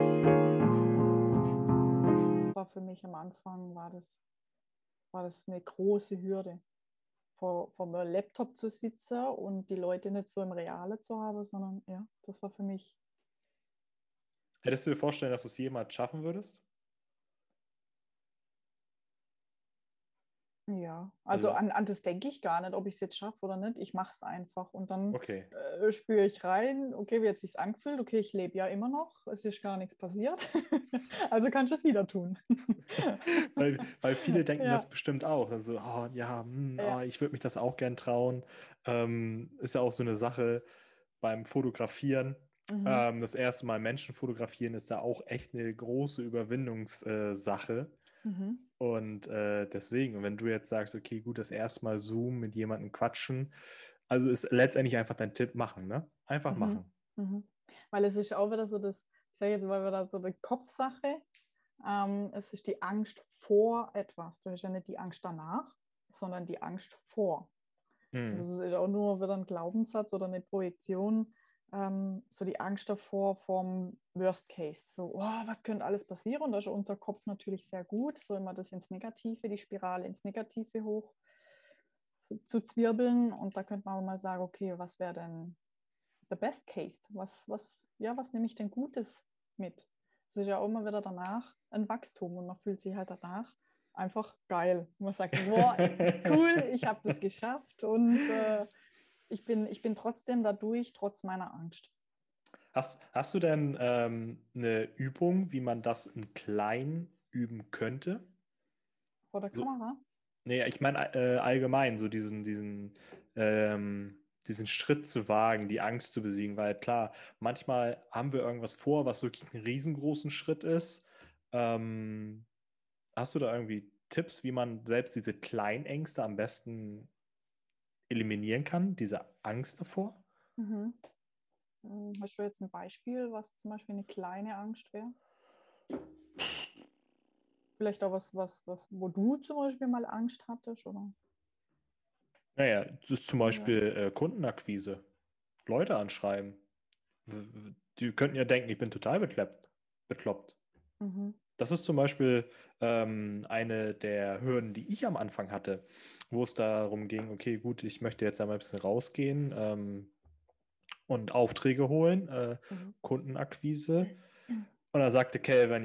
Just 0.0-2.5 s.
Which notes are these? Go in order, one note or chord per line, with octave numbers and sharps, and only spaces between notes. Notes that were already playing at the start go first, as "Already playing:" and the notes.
Already playing: D#3 A#3 F4 G#4 C#5
D#3 A#3 F4 G#4 C#5
A#2 F3 G#3
A#2 F3 G#3
C3 F3 G#3
C3 F3 G#3
F3 G#3 D#4